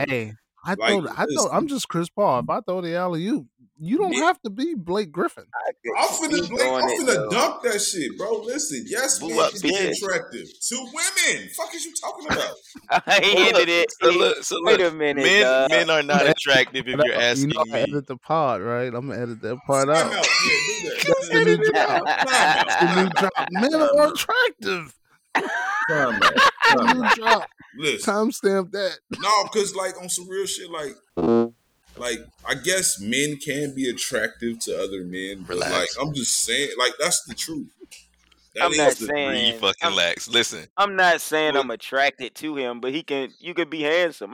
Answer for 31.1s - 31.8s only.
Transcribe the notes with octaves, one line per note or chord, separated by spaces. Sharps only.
F2
E2
A#2